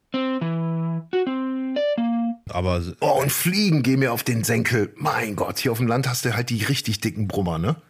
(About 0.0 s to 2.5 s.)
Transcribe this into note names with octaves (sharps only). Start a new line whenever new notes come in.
C4
E3
F#4
C4
D5
A#3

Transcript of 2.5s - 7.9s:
Aber Oh, und Fliegen gehen mir auf den Senkel. Mein Gott, hier auf dem Land hast du halt die richtig dicken Brummer, ne?